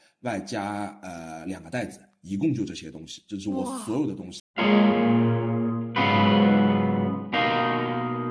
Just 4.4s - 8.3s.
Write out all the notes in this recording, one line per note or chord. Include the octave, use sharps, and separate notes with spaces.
G#3 A#3 F4 G#4 C#5 F5
A#2
G#2 C#3 F#3 B3 F4 B4
B2 A#3 D#4 A#4 F5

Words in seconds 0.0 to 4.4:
外加呃两个袋子，一共就这些东西，这是我所有的东西。